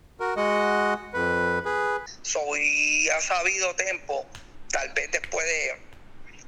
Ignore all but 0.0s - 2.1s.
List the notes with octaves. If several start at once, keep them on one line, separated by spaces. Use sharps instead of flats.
F#4 A#4
G#3 F#4 D#5 F#5
F2 B4
G#4 B4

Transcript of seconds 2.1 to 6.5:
Soy, ha sabido tiempo, tal vez después de.